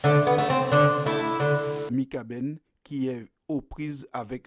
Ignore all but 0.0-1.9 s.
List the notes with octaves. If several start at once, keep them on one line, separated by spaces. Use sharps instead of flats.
D3 A3
B3
A3
C4
D3 D4
A3 E4
D3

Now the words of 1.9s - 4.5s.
Mikaben qui est aux prises avec